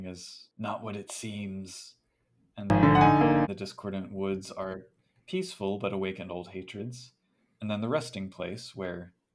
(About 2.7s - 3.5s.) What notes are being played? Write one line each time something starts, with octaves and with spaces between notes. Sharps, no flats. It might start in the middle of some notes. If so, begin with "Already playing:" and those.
Already playing: G#1 F3 G#5
D3
F#5
D#4 G#5
A#3